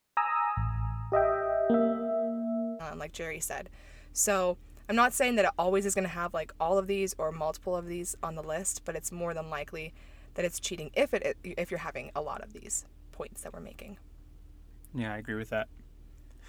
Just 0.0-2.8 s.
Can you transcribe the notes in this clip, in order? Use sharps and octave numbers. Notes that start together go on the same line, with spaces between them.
G#5 A#5 D#6 E6
A1
G4 D#5 E5 G5
A#3 E5